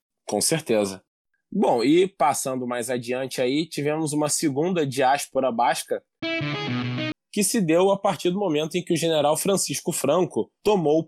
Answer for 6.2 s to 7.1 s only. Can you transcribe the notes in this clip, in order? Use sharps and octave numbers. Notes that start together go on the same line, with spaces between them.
E4
D3
G#4
B2
B2
D#4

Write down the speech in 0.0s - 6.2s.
Com certeza. Bom, e passando mais adiante aí, tivemos uma segunda diáspora basca